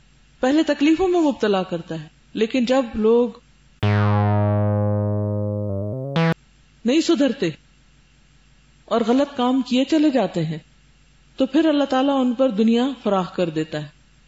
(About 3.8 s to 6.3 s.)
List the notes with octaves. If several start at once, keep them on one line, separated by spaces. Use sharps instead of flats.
G#2
G2
G#2
C3
C#3
E3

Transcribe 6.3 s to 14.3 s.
نہیں سدھرتے اور غلط کام کیے چلے جاتے ہیں، تو پھر اللہ تعالیٰ ان پر دنیا فراہ کر دیتا ہے۔